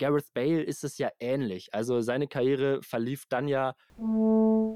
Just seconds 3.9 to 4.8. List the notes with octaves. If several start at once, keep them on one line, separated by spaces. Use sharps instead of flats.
A3